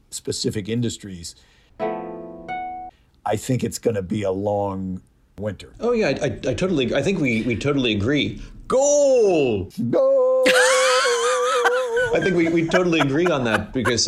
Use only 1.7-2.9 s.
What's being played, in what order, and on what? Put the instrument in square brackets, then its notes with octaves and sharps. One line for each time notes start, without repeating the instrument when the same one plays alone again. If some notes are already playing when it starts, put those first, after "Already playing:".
[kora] F3 A3 B3 E4
F#5